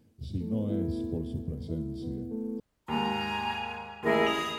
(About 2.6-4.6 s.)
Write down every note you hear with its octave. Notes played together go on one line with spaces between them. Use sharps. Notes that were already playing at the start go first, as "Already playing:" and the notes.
D#2 G#2 G#5 A#5
A1 D#2 E4 G#4 A#4
D#6 F7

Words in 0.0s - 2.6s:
si no es por su presencia.